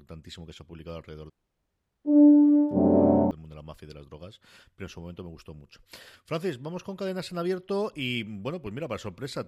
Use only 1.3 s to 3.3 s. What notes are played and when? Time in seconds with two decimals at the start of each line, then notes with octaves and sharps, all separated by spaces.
2.07 D4
2.72 F#2 C3 F#3 G3 A3 D4